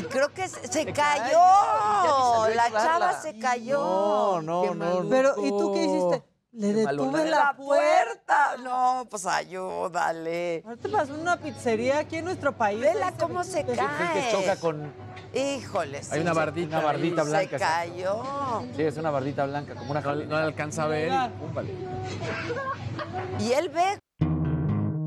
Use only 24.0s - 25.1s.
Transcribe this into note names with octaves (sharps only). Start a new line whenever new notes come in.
E2 D#3
C#3
G#2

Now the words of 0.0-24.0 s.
creo que se, cayó. a La chava se cayó. No, no, no. Pero, ¿y tú qué hiciste? Le detuve la- puerta. No, pues ayúdale. Ahora te pasó en una pizzería aquí en nuestro país. Vela se cómo se cae. choca con. Híjole. Hay una bardita, Una bardita Se blanca. cayó. Sí, es una bardita blanca, como una No, no le alcanza a ver. y él ve